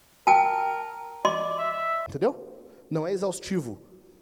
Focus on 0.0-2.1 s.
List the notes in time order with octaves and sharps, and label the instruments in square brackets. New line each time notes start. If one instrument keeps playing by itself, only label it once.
[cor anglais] A#4 [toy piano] G5 A5
[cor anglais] D5 [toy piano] D#5 C6
[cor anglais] E5
E5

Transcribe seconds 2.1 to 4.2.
Entendeu? Não é exaustivo.